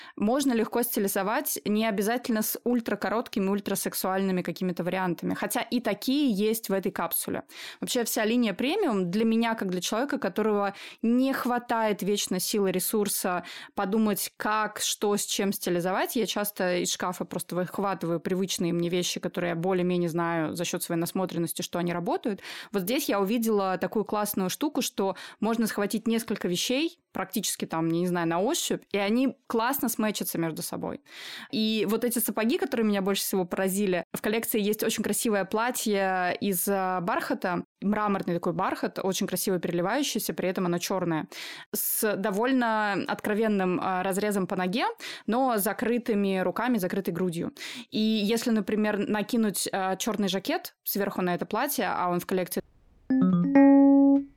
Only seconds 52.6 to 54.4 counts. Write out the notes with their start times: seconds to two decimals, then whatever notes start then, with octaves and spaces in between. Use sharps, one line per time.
53.10 C4
53.22 F#3
53.33 F3
53.44 C#4
53.55 C#4